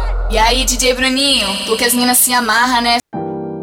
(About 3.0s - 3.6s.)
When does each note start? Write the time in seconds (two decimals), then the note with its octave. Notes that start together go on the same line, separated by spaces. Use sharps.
3.13 G2 E3 G3 A#3 G5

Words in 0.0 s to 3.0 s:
E aí, DJ Bruninho, porque as minas se amarram, né?